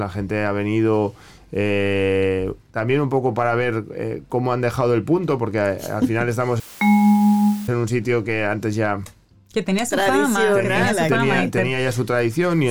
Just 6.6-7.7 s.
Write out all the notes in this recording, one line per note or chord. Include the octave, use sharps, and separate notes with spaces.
G#3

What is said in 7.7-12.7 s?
en un sitio que antes ya Que tenía su fama. que Tenía tenía su la- fama, tenía, Héctor. tenía ya su tradición y Sí.